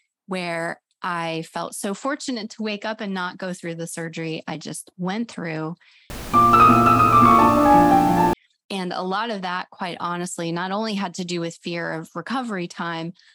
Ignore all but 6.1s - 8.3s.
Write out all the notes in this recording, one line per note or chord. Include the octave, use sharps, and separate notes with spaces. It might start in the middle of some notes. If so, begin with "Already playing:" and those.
A#2 D6
A#3 E6
D#6
A#2
A#2 E6
A#2 D#6
D6
A#2 C#6
D4 A5
D4
G#5
F3
F3 G5
F3
A5